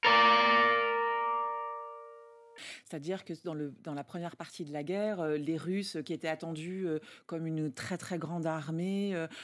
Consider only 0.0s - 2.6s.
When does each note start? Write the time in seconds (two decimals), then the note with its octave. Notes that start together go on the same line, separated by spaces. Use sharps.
0.05 A#4 D5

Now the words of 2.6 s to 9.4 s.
C'est-à-dire que dans, le, dans la première partie de la guerre, euh, les Russes qui étaient attendus euh, comme une très très grande armée, euh,